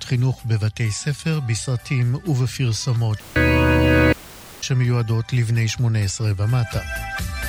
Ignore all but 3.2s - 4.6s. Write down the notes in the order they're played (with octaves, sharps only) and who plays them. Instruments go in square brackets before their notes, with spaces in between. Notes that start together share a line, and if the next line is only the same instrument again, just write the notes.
[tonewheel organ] D#2 B2 D#4 B4 C#5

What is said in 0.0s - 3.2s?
חינוך בבתי ספר, בסרטים ובפרסומות